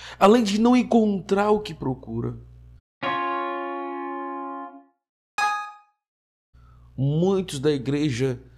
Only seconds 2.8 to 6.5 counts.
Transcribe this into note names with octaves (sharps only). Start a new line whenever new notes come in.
C#4 F4 C#5
G#5 D#6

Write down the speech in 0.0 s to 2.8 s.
além de não encontrar o que procura.